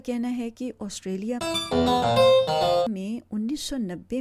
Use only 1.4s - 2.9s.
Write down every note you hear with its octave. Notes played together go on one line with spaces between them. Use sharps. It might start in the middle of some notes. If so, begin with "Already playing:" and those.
E4
D6
E2
B3
A#2
C5
D#3
F3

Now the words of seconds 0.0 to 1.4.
कहना है कि ऑस्ट्रेलिया